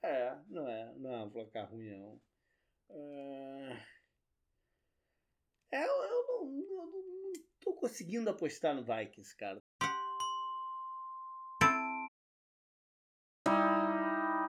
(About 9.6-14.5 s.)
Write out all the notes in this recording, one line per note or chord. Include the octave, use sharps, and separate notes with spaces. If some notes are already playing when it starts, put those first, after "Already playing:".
G4 F#5 C6
C6
C4 E4 A4 A5 D7
G3 D#4 E4